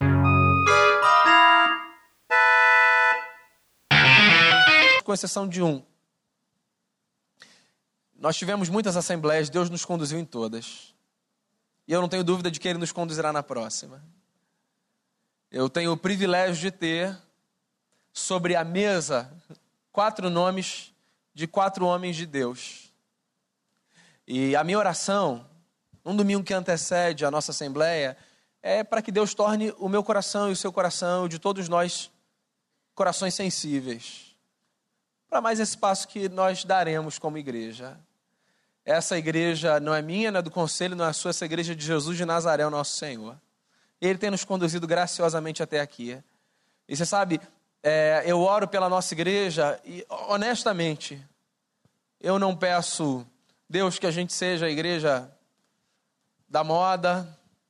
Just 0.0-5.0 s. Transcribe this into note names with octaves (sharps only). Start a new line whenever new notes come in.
F#2 C#3
D#6
G#4 B4 D5 D6 F6 C7
D#5 F5 G5 B5 D#6 E6
E4 F5 A#5 G#6 A#6 F7
B4 E5 A5
D2
C3
G#3
E3
F#5
D#4
C5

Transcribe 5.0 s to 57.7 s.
com exceção de um. Nós tivemos muitas assembleias, Deus nos conduziu em todas. E eu não tenho dúvida de que Ele nos conduzirá na próxima. Eu tenho o privilégio de ter sobre a mesa quatro nomes de quatro homens de Deus. E a minha oração, um domingo que antecede a nossa assembleia, é para que Deus torne o meu coração e o seu coração, de todos nós, corações sensíveis. Para mais esse passo que nós daremos como igreja. Essa igreja não é minha, não é do conselho, não é sua, essa igreja de Jesus de Nazaré, o nosso Senhor. Ele tem nos conduzido graciosamente até aqui. E você sabe, é, eu oro pela nossa igreja e, honestamente, eu não peço, Deus, que a gente seja a igreja da moda,